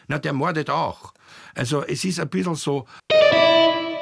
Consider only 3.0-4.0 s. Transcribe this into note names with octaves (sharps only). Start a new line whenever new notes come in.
D#5
D5
E4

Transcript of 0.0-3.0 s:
Na, der mordet auch. Also es ist ein bisschen so,